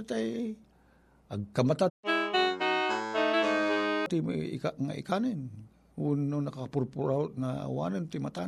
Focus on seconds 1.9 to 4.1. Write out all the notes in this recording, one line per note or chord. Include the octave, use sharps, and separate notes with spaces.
G#3 E4
F#2 F#4
D#4 F#4
A2
A3 D#4
E4
G#2 D#4
G#3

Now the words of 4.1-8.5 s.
ti ika, nga ikanin. Uno nakapurpuraw na awanan ti mata